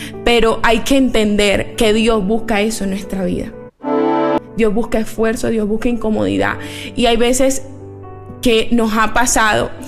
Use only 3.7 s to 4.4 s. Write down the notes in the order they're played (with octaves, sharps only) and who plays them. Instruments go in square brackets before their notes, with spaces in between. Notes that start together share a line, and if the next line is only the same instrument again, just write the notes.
[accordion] D3 D4 [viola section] C4 E4 A4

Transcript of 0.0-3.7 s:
pero hay que entender que Dios busca eso en nuestra vida.